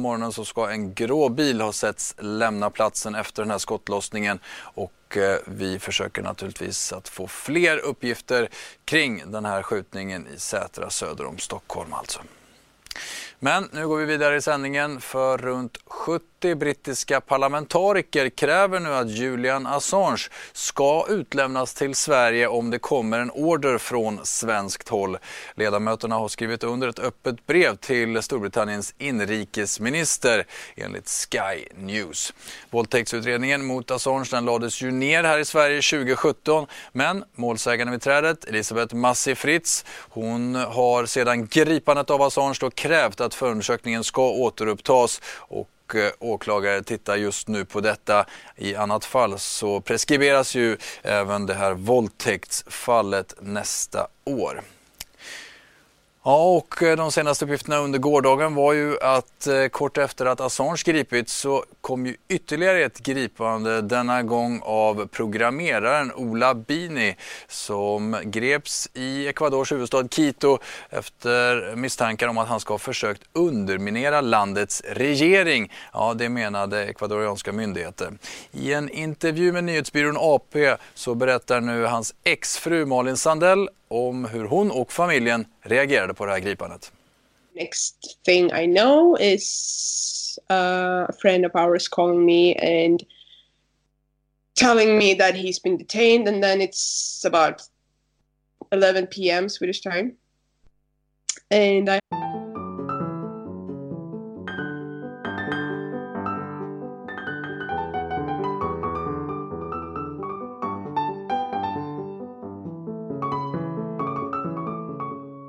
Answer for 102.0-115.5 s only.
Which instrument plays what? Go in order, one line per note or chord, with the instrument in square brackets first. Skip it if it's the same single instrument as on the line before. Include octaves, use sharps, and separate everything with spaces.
[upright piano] E3 A5
G5
A3
F#2 D6
C#3
E6
E3
A3
F#2
C#3
E3
A3
F#2
G6
D3 F#6
G3
B3
G2 G6
A6
D3 G6
G3
B3
G2
E6
D3
G3
B3
G2 A6
G6
D3 F#6
G6
G3
F#6
E2 G5
A5
E2 F#5
F#5
D3
G5
G3
B5
E2 C#6
E2 C#6
D6
D3
G3 D6
E2
D6
E2 E6
D6
D3 E6
G3 C#6
D6
B3
G2 C#6
D3
A5
G3
B3 G5
G2 G5
A5
D3
G3
B3
G2
E3
A3
C#3
C#6
C#3 B5
E3
A3
C#3 C#6
D6
C#6
C#3
E6
E3
C#6
A3 D6
C#3
C#6
C#3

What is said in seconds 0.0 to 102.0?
morgonen så ska en grå bil ha setts lämna platsen efter den här skottlossningen och eh, vi försöker naturligtvis att få fler uppgifter kring den här skjutningen i Sätra söder om Stockholm alltså. Men nu går vi vidare i sändningen för runt 70 brittiska parlamentariker kräver nu att Julian Assange ska utlämnas till Sverige om det kommer en order från svenskt håll. Ledamöterna har skrivit under ett öppet brev till Storbritanniens inrikesminister enligt Sky News. Våldtäktsutredningen mot Assange den lades ju ner här i Sverige 2017 men målsägandebiträdet Elisabeth Massi Fritz hon har sedan gripandet av Assange då krävt att förundersökningen ska återupptas och eh, åklagare tittar just nu på detta. I annat fall så preskriberas ju även det här våldtäktsfallet nästa år. Ja, och eh, de senaste uppgifterna under gårdagen var ju att eh, kort efter att Assange gripits så kom ju ytterligare ett gripande, denna gång av programmeraren Ola Bini som greps i Ecuadors huvudstad Quito efter misstankar om att han ska ha försökt underminera landets regering. Ja, det menade ecuadorianska myndigheter. I en intervju med nyhetsbyrån AP så berättar nu hans exfru Malin Sandell om hur hon och familjen reagerade på det här gripandet. Next thing I know is uh, a friend of ours calling me and telling me that he's been detained and then it's about 11 p.m. Swedish time. And I